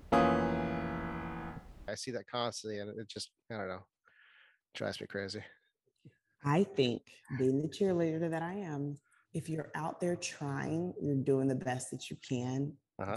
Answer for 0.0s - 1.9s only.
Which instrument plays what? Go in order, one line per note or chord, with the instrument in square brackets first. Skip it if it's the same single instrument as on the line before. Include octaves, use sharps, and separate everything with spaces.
[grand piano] F1 E3 D#6 [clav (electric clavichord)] A#3 C#4 F4